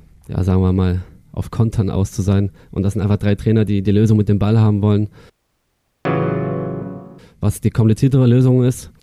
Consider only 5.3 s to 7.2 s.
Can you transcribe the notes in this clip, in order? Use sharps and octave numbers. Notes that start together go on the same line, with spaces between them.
A1 C#3 E3 F#3 F4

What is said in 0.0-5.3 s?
ja, sagen wir mal, auf Kontern aus zu sein. Und das sind einfach drei Trainer, die die Lösung mit dem Ball haben wollen,